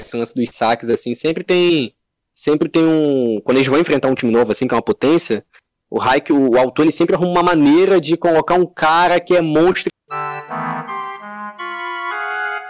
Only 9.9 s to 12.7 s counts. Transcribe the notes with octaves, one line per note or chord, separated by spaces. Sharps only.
D3 G4 E6
D#3 E3 A3 B3
G4 C6
G#3
F4 B5 C#6
G#4 F5 F#5 F#6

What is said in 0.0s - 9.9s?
Esse lance dos saques, assim, sempre tem sempre tem um. Quando eles vão enfrentar um time novo, assim, que é uma potência, o Raik, o, ele sempre arruma uma maneira de colocar um cara que é monstro